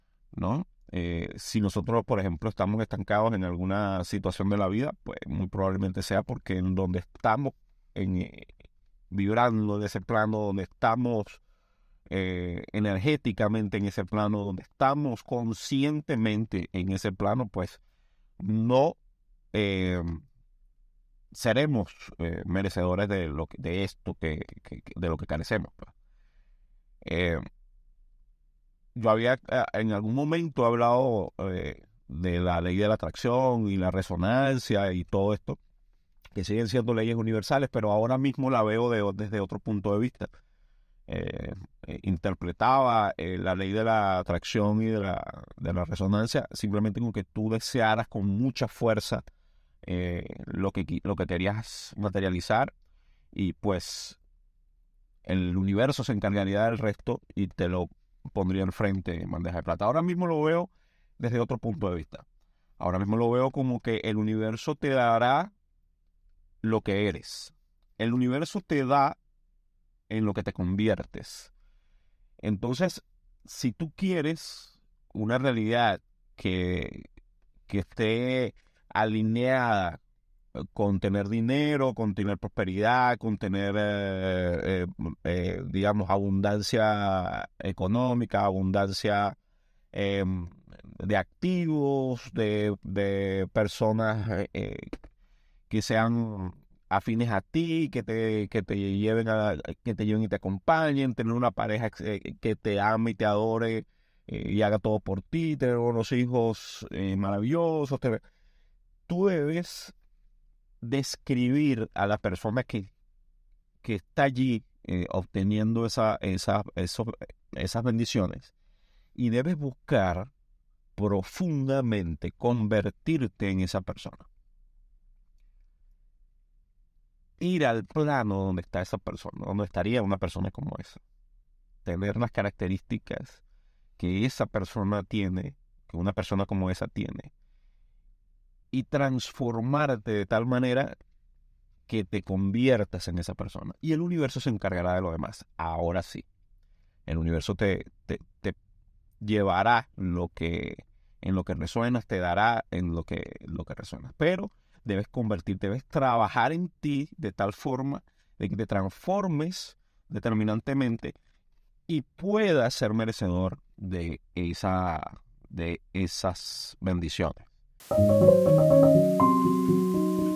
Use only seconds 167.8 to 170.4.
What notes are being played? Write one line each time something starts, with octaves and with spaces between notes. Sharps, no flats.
D#5
G#2
C#5
F#3 C#5
C5
D#3 C#5
D#5
C#4 C#5
D#5
F#3
C3 C6
F#3
F#3
D#4
D#4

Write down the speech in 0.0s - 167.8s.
¿no? Eh, si nosotros, por ejemplo, estamos estancados en alguna situación de la vida, pues muy probablemente sea porque en donde estamos en, vibrando en ese plano, donde estamos eh, energéticamente en ese plano, donde estamos conscientemente en ese plano, pues no eh, seremos eh, merecedores de, lo, de esto que, de lo que carecemos. Pues. yo había en algún momento hablado de la ley de la atracción y la resonancia y todo esto, que siguen siendo leyes universales, pero ahora mismo la veo desde otro punto de vista. Eh, eh, interpretaba eh, la ley de la atracción y de la, de la resonancia simplemente como que tú desearas con mucha fuerza lo, que, lo que querías materializar y pues el universo se encargaría del resto y te lo pondría enfrente en bandeja de plata. Ahora mismo lo veo desde otro punto de vista. Ahora mismo lo veo como que el universo te dará lo que eres. El universo te da en lo que te conviertes. Entonces, si tú quieres una realidad que, que esté alineada con tener dinero, con tener prosperidad, con tener, eh, eh, eh, digamos, abundancia económica, abundancia em, de activos, de, de personas que sean afines a ti, que te, que te lleven a, que te lleven y te acompañen, tener una pareja eh, que te ame y te adore eh, y haga todo por ti, tener unos hijos eh, maravillosos. Tú debes describir a la persona que, que está allí obteniendo esa, esa, esas bendiciones y debes buscar profundamente convertirte en esa persona ir al plano donde está esa persona, donde estaría una persona como esa. Tener las características que esa persona tiene, que una persona como esa tiene. Y transformarte de tal manera que te conviertas en esa persona. Y el universo se encargará de lo demás. Ahora sí. El universo te, te, te llevará lo que, en lo que resuenas, te dará en lo que, lo que resuenas. Pero debes convertirte, debes trabajar en ti de tal forma de que te transformes determinantemente y puedas ser merecedor de, esa, de esas bendiciones.